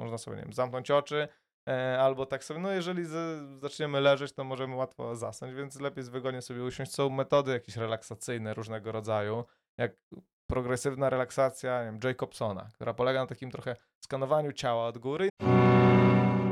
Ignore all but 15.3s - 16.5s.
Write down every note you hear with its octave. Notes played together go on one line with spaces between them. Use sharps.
F#2 B2 G3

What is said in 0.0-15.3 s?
Można sobie, nie wiem, zamknąć oczy, e, albo tak sobie, no jeżeli zaczniemy leżeć, to możemy łatwo zasnąć, więc lepiej wygodnie sobie usiąść. Są metody jakieś relaksacyjne różnego rodzaju, jak progresywna relaksacja nie wiem, Jacobsona, która polega na takim trochę skanowaniu ciała od góry i